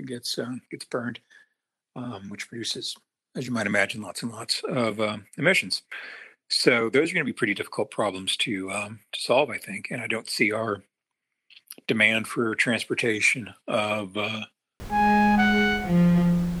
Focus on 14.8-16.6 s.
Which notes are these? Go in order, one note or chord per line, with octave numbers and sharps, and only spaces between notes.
G#3 G#5
F#5
F3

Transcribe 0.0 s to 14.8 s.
gets uh, gets burned, um, which produces, as you might imagine, lots and lots of um, emissions. So those are going to be pretty difficult problems to um, to solve, I think. And I don't see our demand for transportation of uh,